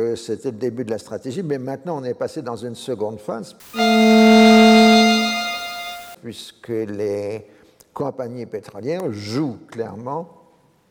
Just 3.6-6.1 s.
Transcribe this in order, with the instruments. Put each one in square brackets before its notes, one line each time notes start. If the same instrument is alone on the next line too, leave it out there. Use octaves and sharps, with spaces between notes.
[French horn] A3 [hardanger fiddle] F5 D#6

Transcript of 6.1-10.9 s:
puisque les compagnies pétrolières jouent clairement